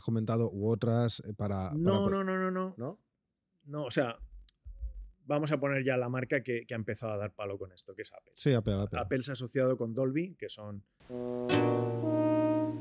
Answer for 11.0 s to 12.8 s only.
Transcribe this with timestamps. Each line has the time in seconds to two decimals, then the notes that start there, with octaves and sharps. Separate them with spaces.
11.10 B2
11.49 A#2 D4 F#4
12.03 D#4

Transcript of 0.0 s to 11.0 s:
has comentado u otras eh, para. para No, po- no, no, no, no. ¿No? No, o sea, vamos a poner ya la marca que, que ha empezado a dar palo con esto, que es Apple. Sí, Apple, Apple. Apple se ha asociado con Dolby, que son.